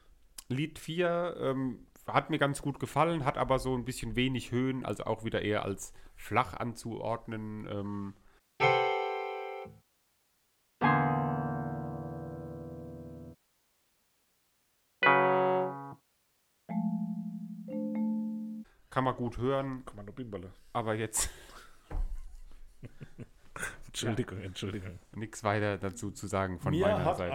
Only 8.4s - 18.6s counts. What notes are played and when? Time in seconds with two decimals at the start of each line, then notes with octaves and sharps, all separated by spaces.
8.60 G4 A4 B4 C5 F#5 G5
10.81 E2 A#2 D3 G#5 C6 D#6
15.03 C#3 F#3 B4
16.69 F3 G#3 A3
17.68 A3 D4 C5
17.95 A3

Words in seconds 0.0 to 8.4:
Lied 4 ähm, hat mir ganz gut gefallen, hat aber so ein bisschen wenig Höhen, also auch wieder eher als flach anzuordnen. Ähm,